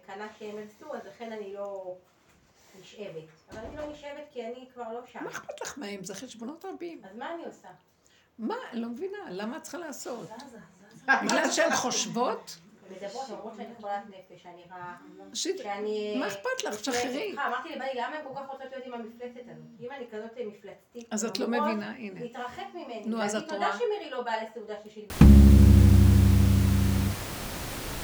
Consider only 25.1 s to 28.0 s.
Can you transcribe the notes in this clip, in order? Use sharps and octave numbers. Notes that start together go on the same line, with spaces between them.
C#2 G2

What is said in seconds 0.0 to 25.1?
מקנאה שהם הרסו, אז לכן אני לא נשאבת. אבל אני לא נשאבת כי אני כבר לא שם. מה אכפת לך מהם? זה חשבונות רבים. אז מה אני עושה? מה? אני לא מבינה, למה את צריכה לעשות? בגלל שהן חושבות? מדברות, אומרות שאני חולת נפש, שאני רעה, ש- שאני... מה אכפת לך? תשחררי. סליחה, אמרתי לבני, למה הן כל כך רוצות להיות עם המפלצת הזאת? אם אני כזאת מפלצתית, אז את לא מבינה, הנה. להתרחק ממני. נו, אז את תודה רואה? שמירי לא באה לסעודה שלישית